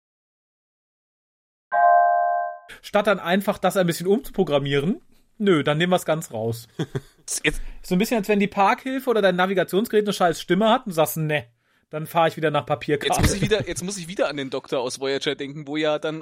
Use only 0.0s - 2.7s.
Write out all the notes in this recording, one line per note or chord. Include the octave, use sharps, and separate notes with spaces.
D#5 F5 G#5 C6 G6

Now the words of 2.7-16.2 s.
Statt dann einfach das ein bisschen umzuprogrammieren, nö, dann nehmen wir es ganz raus. So ein bisschen, als wenn die Parkhilfe oder dein Navigationsgerät eine scheiß Stimme hat und sagst, ne, dann fahre ich wieder nach Jetzt muss Papierkarte. ich wieder, jetzt muss ich wieder an den Doktor aus Voyager denken, wo ja dann